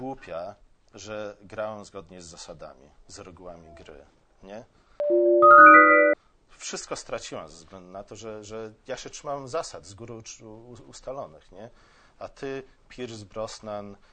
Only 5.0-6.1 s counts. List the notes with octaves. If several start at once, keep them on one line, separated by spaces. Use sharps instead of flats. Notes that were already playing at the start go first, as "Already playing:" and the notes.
Already playing: D5
F4
D5
D5 D#6
F6
D#4 F#6
D7
B4 B6
D5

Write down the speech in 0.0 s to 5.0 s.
głupia, że grałem zgodnie z zasadami, z regułami gry. Nie?